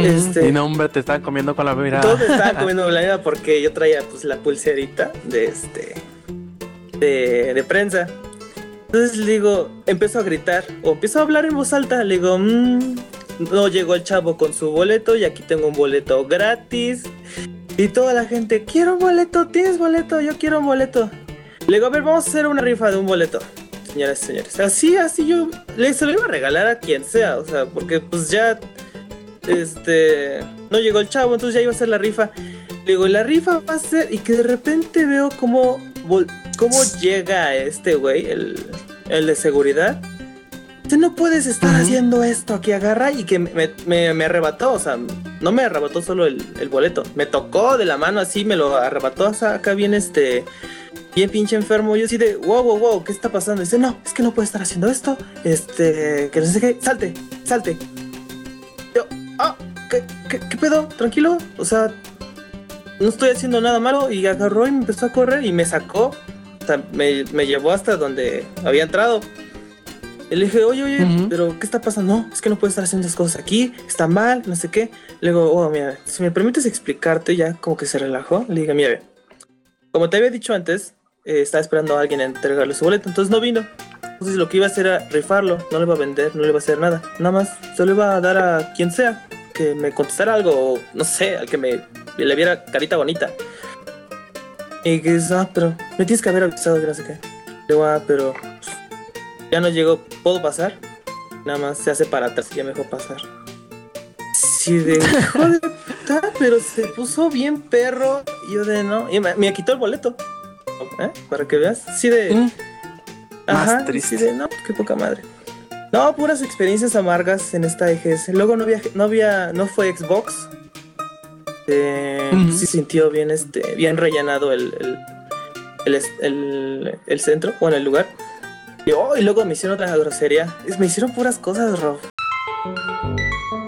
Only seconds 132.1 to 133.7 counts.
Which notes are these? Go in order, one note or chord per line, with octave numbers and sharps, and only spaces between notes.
E6
C6
A4
F#3
F6
A4
G1
B6
C#6
A3